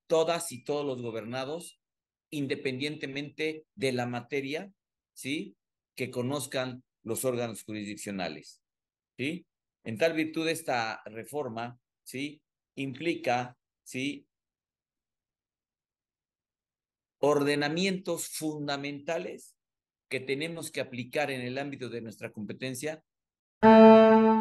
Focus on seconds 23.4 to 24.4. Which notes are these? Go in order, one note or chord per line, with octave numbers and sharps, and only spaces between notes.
A3